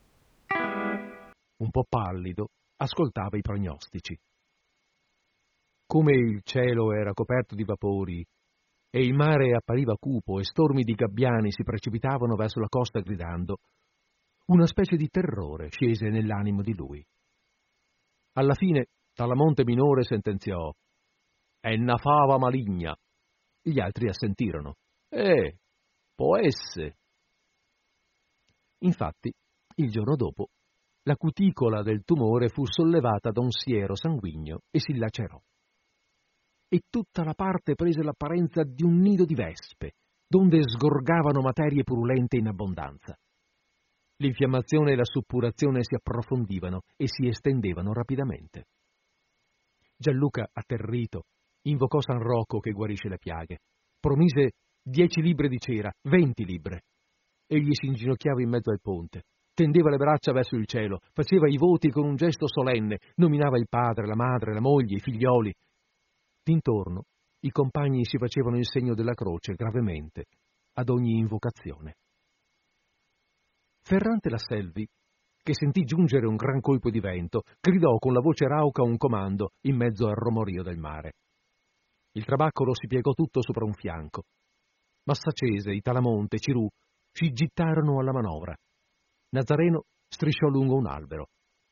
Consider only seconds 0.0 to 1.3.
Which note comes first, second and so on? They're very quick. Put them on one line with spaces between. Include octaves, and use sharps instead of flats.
G4 E4 B3 G#3 G3